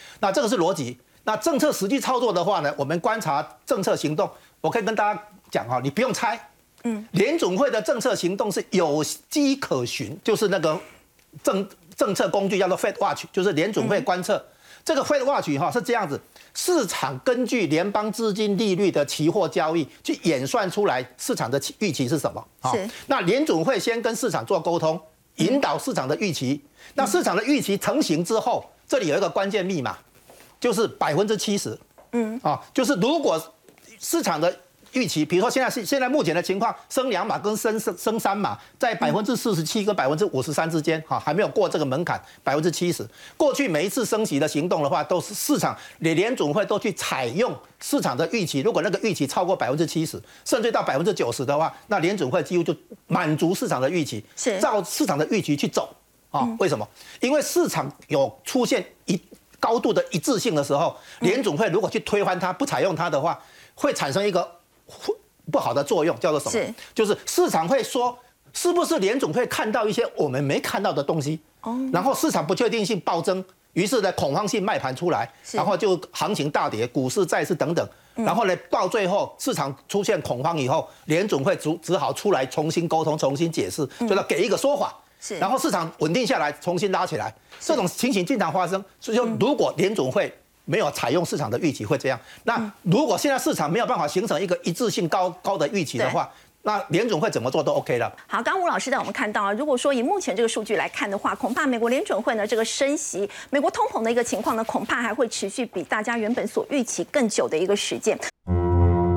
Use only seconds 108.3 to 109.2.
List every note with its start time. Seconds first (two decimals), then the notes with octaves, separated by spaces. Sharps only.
108.47 F2
108.77 F2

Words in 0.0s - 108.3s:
那这个是逻辑。那政策实际操作的话呢，我们观察政策行动，我可以跟大家讲哈，你不用猜，嗯，联总会的政策行动是有迹可循，就是那个 政政策工具叫做 Fed Watch，就是联总会观测。这个 Fed Watch 哈是这样子，市场根据联邦资金利率的期货交易去演算出来市场的预期是什么？是。那联总会先跟市场做沟通，引导市场的预期。那市场的预期成型之后，这里有一个关键密码。就是百分之七十，嗯啊，就是如果市场的预期，比如说现在是现在目前的情况，升两码跟升升升三码，在百分之四十七跟百分之五十三之间，哈，还没有过这个门槛，百分之七十。过去每一次升息的行动的话，都是市场联联总会都去采用市场的预期，如果那个预期超过百分之七十，甚至到百分之九十的话，那联总会几乎就满足市场的预期，是照市场的预期去走啊？为什么？因为市场有出现一。高度的一致性的时候，联总会如果去推翻它、不采用它的话，会产生一个不好的作用，叫做什么？就是市场会说，是不是联总会看到一些我们没看到的东西？哦，然后市场不确定性暴增，于是呢恐慌性卖盘出来，然后就行情大跌，股市、债市等等，然后呢到最后市场出现恐慌以后，联总会只只好出来重新沟通、重新解释，就要给一个说法。是，然后市场稳定下来，重新拉起来，这种情形经常发生。所以说，如果联总会没有采用市场的预期，会这样。那如果现在市场没有办法形成一个一致性高高的预期的话，那联总会怎么做都 OK 了。好，刚吴老师带我们看到啊，如果说以目前这个数据来看的话，恐怕美国联准会呢这个升息，美国通膨的一个情况呢，恐怕还会持续比大家原本所预期更久的一个时间。